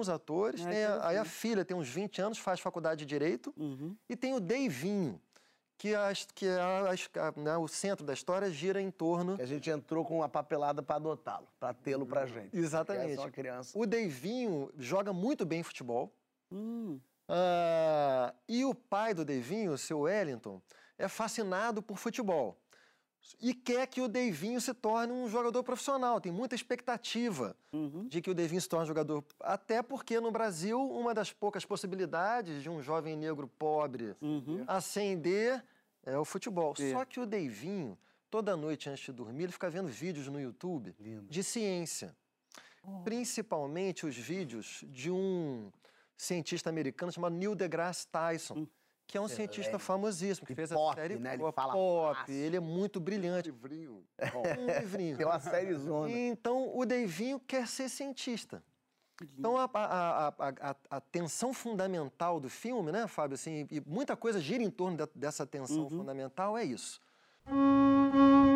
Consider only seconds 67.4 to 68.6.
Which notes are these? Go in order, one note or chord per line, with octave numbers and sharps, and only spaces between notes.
C#4
C#4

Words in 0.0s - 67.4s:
bons atores. É, Tem a- aí a filha tem uns 20 anos, faz faculdade de Direito. E tem o Deivinho, que, a, que é a- a- né, o centro da história gira em torno... Que a gente entrou com uma papelada pra adotá-lo, pra tê-lo pra gente. Exatamente. É criança. O Deivinho joga muito bem futebol. Hum. Ah, e o pai do Deivinho, o seu Wellington, é fascinado por futebol. E quer que o Deivinho se torne um jogador profissional. Tem muita expectativa Uhum. de que o Deivinho se torne um jogador. Até porque no Brasil, uma das poucas possibilidades de um jovem negro pobre Uhum. ascender é o futebol. É. Só que o Deivinho, toda noite antes de dormir, ele fica vendo vídeos no YouTube de ciência. Principalmente os vídeos de um cientista americano chamado Neil deGrasse Tyson, que é um cientista famosíssimo, que E fez pop, a série né? Ele Pop. fala Pop. Ele é muito brilhante. Livrinho. Um livrinho. Tem uma série zona. Então, o Deivinho quer ser cientista. Então, a, a, a, a, tensão fundamental do filme, né, Fábio? Assim, e muita coisa gira em torno da- dessa tensão fundamental, é isso.